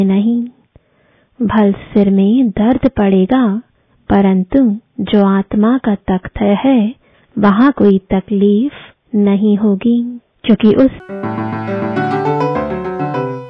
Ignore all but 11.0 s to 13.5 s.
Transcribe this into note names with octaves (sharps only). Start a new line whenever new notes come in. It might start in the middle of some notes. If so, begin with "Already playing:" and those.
Already playing: F#4
G3
A2
A2
A2
G3
A2
D3 F#4
D3 G4
D3 A4
D3 B4
D2 C5
F#3
F#3
D3
C3 B4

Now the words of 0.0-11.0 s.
नहीं। भल सिर में दर्द पड़ेगा, परंतु जो आत्मा का तख्त है, वहाँ कोई तकलीफ़ नहीं होगी, क्योंकि उस